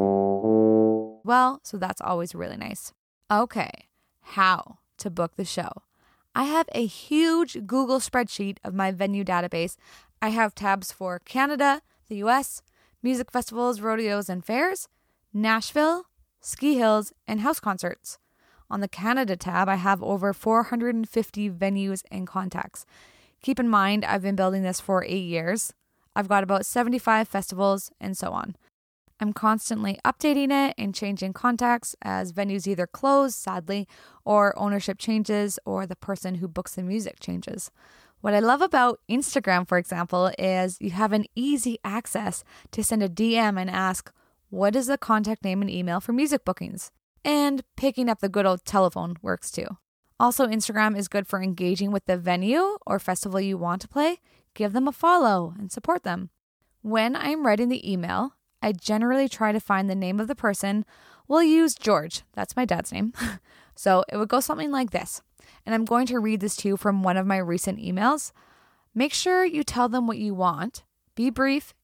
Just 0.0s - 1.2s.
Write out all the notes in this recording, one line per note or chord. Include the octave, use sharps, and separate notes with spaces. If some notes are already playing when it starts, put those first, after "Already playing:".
Already playing: G2
A2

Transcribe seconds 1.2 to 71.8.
well, so that's always really nice. Okay, how to book the show. I have a huge Google spreadsheet of my venue database. I have tabs for Canada, the US, music festivals, rodeos, and fairs, Nashville, ski hills, and house concerts. On the Canada tab, I have over 450 venues and contacts. Keep in mind, I've been building this for eight years. I've got about 75 festivals and so on. I'm constantly updating it and changing contacts as venues either close, sadly, or ownership changes, or the person who books the music changes. What I love about Instagram, for example, is you have an easy access to send a DM and ask, What is the contact name and email for music bookings? And picking up the good old telephone works too. Also, Instagram is good for engaging with the venue or festival you want to play. Give them a follow and support them. When I'm writing the email, I generally try to find the name of the person. We'll use George, that's my dad's name. so it would go something like this. And I'm going to read this to you from one of my recent emails. Make sure you tell them what you want, be brief,